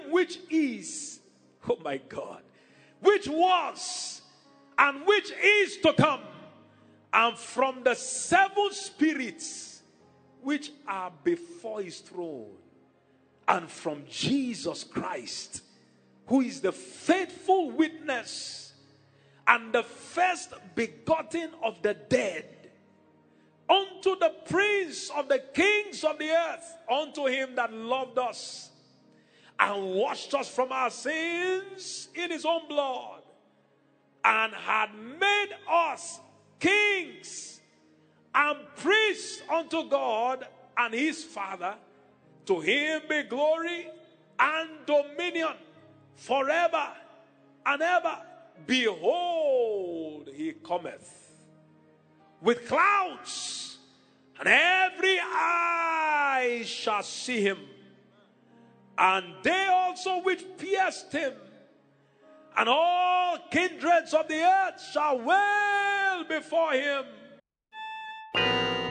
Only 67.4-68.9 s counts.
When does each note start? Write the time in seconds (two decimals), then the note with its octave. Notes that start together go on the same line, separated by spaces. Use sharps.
67.74 A5
68.35 A1 F3 B3 C4 A#4 B4 A#6 F7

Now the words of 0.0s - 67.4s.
which is, oh my God, which was and which is to come, and from the seven spirits which are before his throne, and from Jesus Christ, who is the faithful witness and the first begotten of the dead, unto the prince of the kings of the earth, unto him that loved us and washed us from our sins in his own blood, and had made us kings and priests unto God and his Father. To him be glory and dominion forever and ever. Behold, he cometh with clouds, and every eye shall see him, and they also which pierced him, and all kindreds of the earth shall wail before him